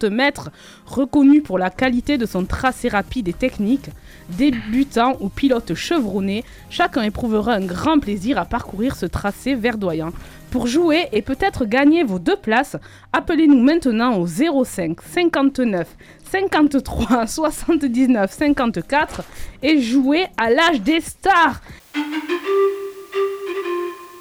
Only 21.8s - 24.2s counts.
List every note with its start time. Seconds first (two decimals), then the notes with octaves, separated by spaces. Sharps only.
21.95 D4
22.12 D#4
22.29 F4
22.45 G4
23.14 G4
23.47 F4
23.55 G4
23.63 F4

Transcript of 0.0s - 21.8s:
mètres, reconnue pour la qualité de son tracé rapide et technique. Débutant ou pilote chevronné, chacun éprouvera un grand plaisir à parcourir ce tracé verdoyant. Pour jouer et peut-être gagner vos deux places, appelez-nous maintenant au 05 59 53 79 54 et jouez à l'âge des stars.